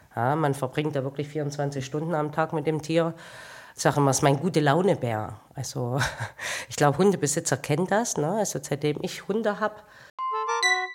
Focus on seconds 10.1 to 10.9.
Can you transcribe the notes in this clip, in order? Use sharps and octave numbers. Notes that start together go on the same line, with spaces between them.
C6
A4
A#4 A5 D6
F#4 B6